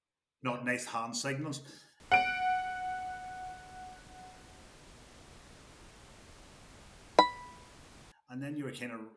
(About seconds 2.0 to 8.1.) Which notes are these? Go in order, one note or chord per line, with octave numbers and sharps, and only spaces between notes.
F#5 D7
B5